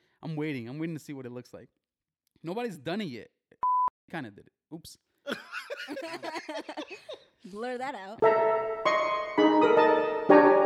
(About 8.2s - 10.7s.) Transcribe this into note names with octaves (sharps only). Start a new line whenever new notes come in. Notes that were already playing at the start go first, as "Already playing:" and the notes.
A4 E5 A#5
D#5 C6 C#6
D#4 G#4 B5
A4 A#4 D#6
D#5 A5
D4 G4 C#5 G#5 A#5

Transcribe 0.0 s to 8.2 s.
I'm waiting. I'm waiting to see what it looks like. Nobody's done it yet. Kind of did it. Oops. Blur that out.